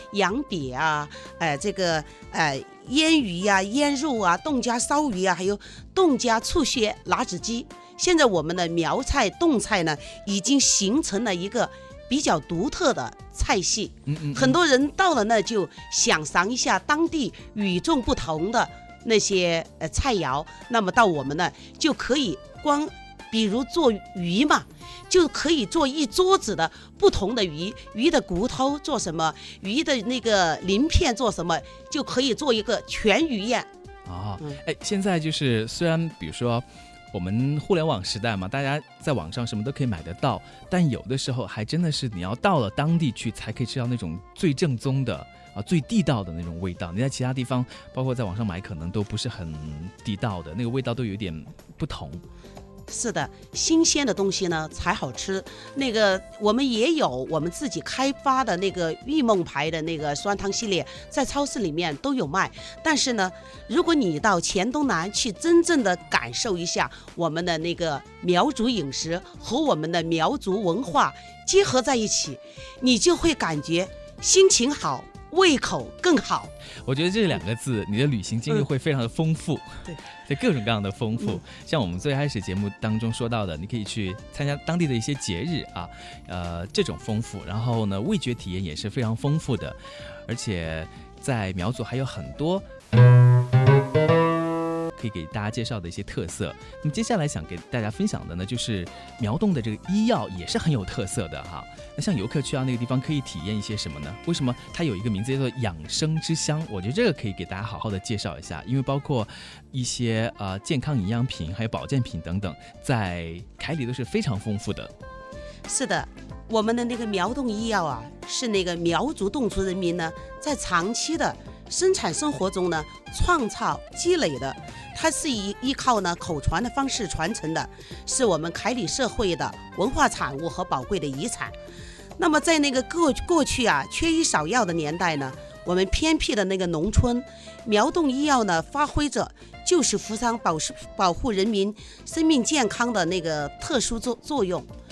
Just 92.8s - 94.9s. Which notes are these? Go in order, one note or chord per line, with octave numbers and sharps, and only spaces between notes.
A#2
B2
C3
C#3
D#3
E3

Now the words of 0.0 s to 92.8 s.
羊瘪啊，哎，这个呃腌鱼呀、腌肉啊、冻加烧鱼啊，还有冻加醋蟹辣子鸡。现在我们的苗菜冻菜呢，已经形成了一个。比较独特的菜系，嗯嗯，很多人到了那就想尝一下当地与众不同的那些呃菜肴。那么到我们那就可以光，比如做鱼嘛，就可以做一桌子的不同的鱼，鱼的骨头做什么，鱼的那个鳞片做什么，就可以做一个全鱼宴。啊，哎，现在就是虽然比如说。我们互联网时代嘛，大家在网上什么都可以买得到，但有的时候还真的是你要到了当地去才可以吃到那种最正宗的啊、最地道的那种味道。你在其他地方，包括在网上买，可能都不是很地道的，那个味道都有点不同。是的，新鲜的东西呢才好吃。那个我们也有我们自己开发的那个玉梦牌的那个酸汤系列，在超市里面都有卖。但是呢，如果你到黔东南去真正的感受一下我们的那个苗族饮食和我们的苗族文化结合在一起，你就会感觉心情好。胃口更好，我觉得这两个字，你的旅行经历会非常的丰富，对，对，各种各样的丰富。像我们最开始节目当中说到的，你可以去参加当地的一些节日啊，呃，这种丰富。然后呢，味觉体验也是非常丰富的，而且在苗族还有很多。